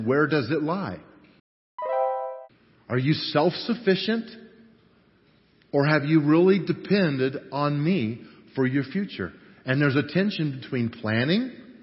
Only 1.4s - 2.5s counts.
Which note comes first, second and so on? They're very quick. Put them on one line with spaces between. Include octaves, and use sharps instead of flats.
B5 D#5 C5 E5 G5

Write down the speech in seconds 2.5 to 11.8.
Are you self-sufficient? Or have you really depended on me for your future? And there's a tension between planning